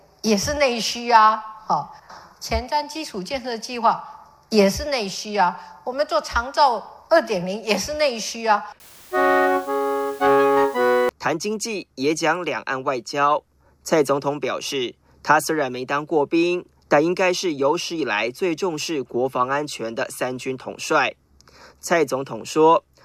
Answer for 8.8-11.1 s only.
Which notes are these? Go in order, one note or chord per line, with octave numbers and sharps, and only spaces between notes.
C#4 F#4 D#5
C#4 G#4
C#4 G#4 F#5
G#5
A#5
B3 F#4 B5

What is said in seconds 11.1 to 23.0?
谈经济也讲两岸外交，蔡总统表示，他虽然没当过兵，但应该是有史以来最重视国防安全的三军统帅。蔡总统说，